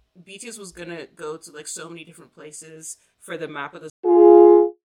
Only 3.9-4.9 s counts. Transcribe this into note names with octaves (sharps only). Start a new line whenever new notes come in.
F4 G#4